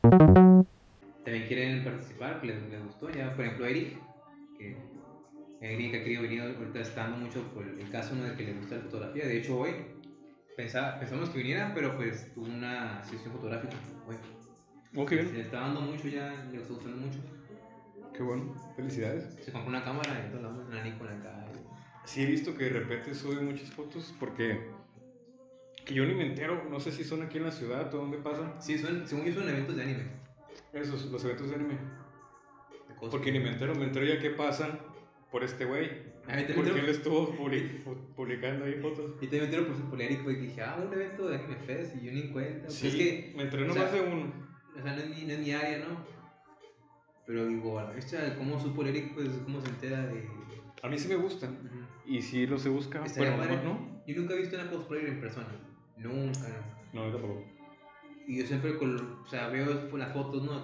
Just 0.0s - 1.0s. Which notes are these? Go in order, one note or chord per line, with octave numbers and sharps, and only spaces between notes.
A#2
F#3
D#3
F#2
F#3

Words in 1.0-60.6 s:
también quieren participar, que les, les gustó. Ya, por ejemplo, Eric, que Eric ha querido venir ahorita está dando mucho por el caso ¿no? de que le gusta la fotografía. De hecho, hoy pensaba, pensamos que viniera, pero pues tuvo una sesión fotográfica. Hoy. Ok, Se le está dando mucho ya, le está gustando mucho. qué bueno. Felicidades. Se compró una cámara y la una Nikon acá. Sí, he visto que de repente sube muchas fotos porque que yo ni me entero. No sé si son aquí en la ciudad o dónde pasan. Sí, son, según yo son eventos de anime. Esos, los eventos de anime. Porque ni me entero, me entero ya que pasan por este güey. A mí también Porque él estuvo publi- pu- publicando ahí fotos. Y también me entero por, por Eric, pues dije, ah, un evento de Anime Fest y yo ni en cuenta. Pues Sí, es que, me enteré o nomás sea, de uno. o sea, no es mi, no es mi área, ¿no? Pero digo, a la ¿cómo supo Eric? Pues, ¿cómo se entera de...? A mí sí me gustan. Ujú. Y sí los he buscado, pero nomás no. Yo nunca he visto una cosplayer en persona. Nunca, no. No, yo tampoco. Y yo siempre, con, o sea, veo las fotos, ¿no?